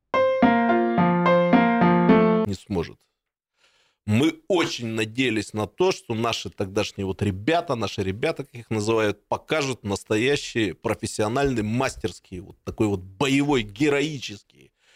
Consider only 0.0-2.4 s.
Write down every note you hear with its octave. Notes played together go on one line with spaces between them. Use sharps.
C5
A#3
F4
F3
C5
A#3
F3
A3